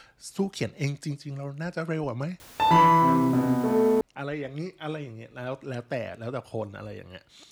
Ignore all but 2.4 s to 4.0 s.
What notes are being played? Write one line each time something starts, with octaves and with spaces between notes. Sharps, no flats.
A5
E3 B5
C3
B2
A3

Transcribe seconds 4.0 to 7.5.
อะไรอย่างนี้อะไรอย่างเงี้ยแล้วแล้วแต่แล้วแต่คนอะไรอย่างเงี้ย